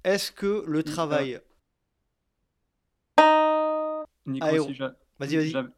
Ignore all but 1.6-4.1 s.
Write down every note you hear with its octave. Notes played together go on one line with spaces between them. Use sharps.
D#4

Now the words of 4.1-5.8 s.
Nico, vas-y, vas-y.